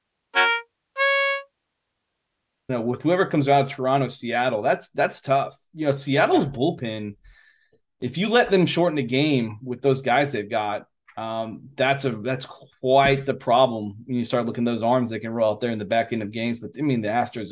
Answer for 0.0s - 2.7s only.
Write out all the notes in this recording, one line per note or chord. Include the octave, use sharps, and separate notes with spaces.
C#4 F#4 A#4
C#5